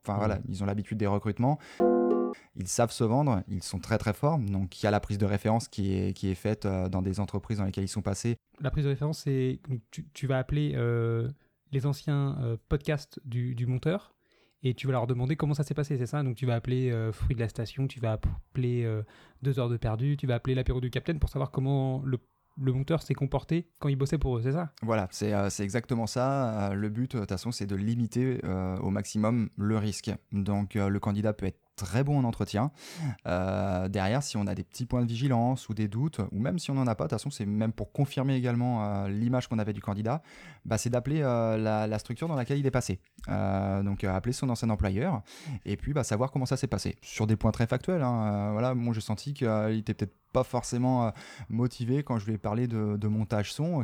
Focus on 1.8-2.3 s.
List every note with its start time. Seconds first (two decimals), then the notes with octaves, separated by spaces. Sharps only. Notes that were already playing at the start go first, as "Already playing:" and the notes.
Already playing: G#3 B3 F4 B4
2.11 G#4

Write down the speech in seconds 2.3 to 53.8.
ils savent se vendre, ils sont très très forts. Donc il y a la prise de référence qui est, qui est faite euh, dans des entreprises dans lesquelles ils sont passés. La prise de référence, c'est tu, tu vas appeler euh, les anciens euh, podcasts du, du monteur et tu vas leur demander comment ça s'est passé, c'est ça? Donc tu vas appeler euh, Fruit de la station, tu vas appeler euh, Deux heures de perdu, tu vas appeler l'apéro du capitaine pour savoir comment le, monteur s'est comporté quand il bossait pour eux, c'est ça? Voilà, c'est euh, c'est exactement ça. Le but, de toute façon, c'est de limiter au maximum le risque. Donc le candidat peut être très bon en entretien. Euh, derrière, si on a des petits points de vigilance ou des doutes, ou même si on n'en a pas, de toute façon, c'est même pour confirmer également euh, l'image qu'on avait du candidat, bah, c'est d'appeler euh, la, structure dans laquelle il est passé. Donc appeler son ancien employeur et puis bah, savoir comment ça s'est passé. Sur des points très factuels, hein, voilà, moi j'ai senti qu'il était peut-être pas forcément motivé quand je lui ai parlé de montage son.